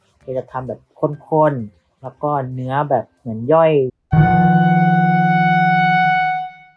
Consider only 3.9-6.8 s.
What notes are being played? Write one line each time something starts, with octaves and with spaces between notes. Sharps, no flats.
D#3 F3 F#5